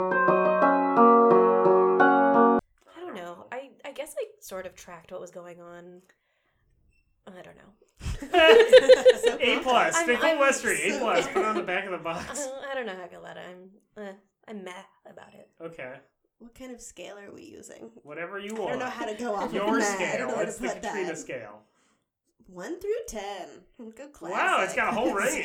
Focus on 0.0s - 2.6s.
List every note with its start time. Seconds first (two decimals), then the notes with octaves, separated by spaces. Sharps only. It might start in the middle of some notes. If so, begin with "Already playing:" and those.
Already playing: F#3
0.11 C5
0.28 F#3 D#5
0.45 D#5
0.62 C#4 E5
0.97 A#3
1.30 F#3
1.65 F#3
2.00 C#4 F#5
2.34 A#3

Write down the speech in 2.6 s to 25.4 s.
I don't know. I, I guess I sort of tracked what was going on. I don't know. A plus. I'm- Stick I'm with West A so- plus. Put it on the back of the box. Uh, I don't know how I feel about it. I'm, uh, I'm meh about it. Okay. What kind of scale are we using? Whatever you want. I don't know how to go off Your of that. I scale. don't know how to It's the put Katrina that. scale. One through ten. Good class. Wow, it's got a whole range.